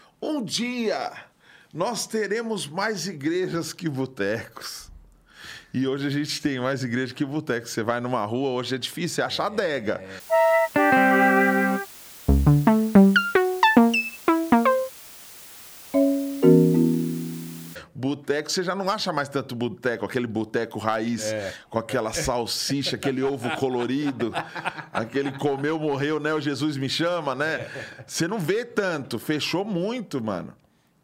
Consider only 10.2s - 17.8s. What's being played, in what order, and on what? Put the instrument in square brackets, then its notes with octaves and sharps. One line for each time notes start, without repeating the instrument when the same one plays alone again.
[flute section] E5 A#5
[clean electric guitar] D4 [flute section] G4
[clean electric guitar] G3 C4
[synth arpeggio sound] C#2
D3
A3
G3
F6
F#4
A5
A#3
E7
E4
A#3
C5
[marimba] C#4 C#5 E5
E3 B3 C#4 F#4 A#4
B3 E4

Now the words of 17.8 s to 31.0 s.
Boteco, você já não acha mais tanto boteco, aquele boteco raiz, com aquela salsicha, aquele ovo colorido, aquele comeu, morreu, né? O Jesus me chama, né? Você não vê tanto, fechou muito, mano.